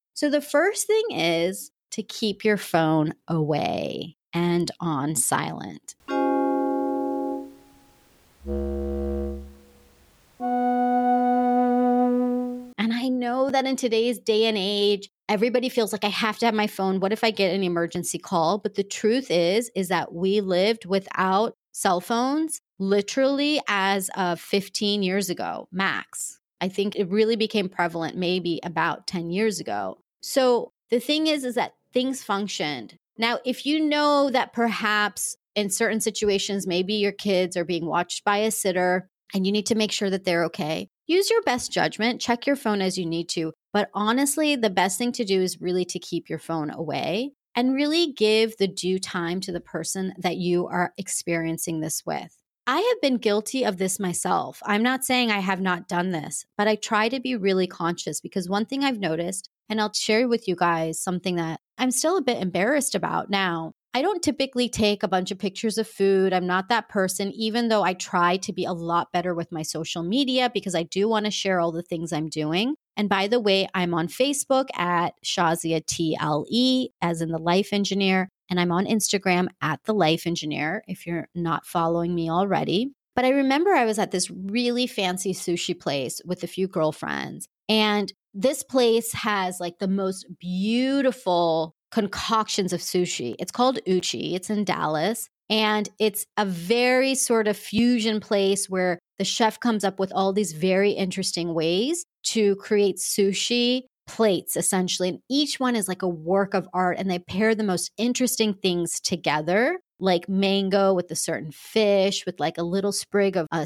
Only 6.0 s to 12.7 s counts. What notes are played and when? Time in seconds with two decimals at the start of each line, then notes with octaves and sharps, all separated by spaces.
6.08 C#4 F4 G4 C5 D#5 G#5
8.41 C#2
10.42 B3 F#5